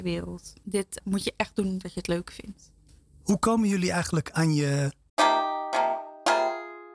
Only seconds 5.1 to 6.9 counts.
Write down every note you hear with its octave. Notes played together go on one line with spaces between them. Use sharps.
C3 F3 A#3 D#4 G4
C3 F3 A#3
C3 G3 A#3 F4 G#4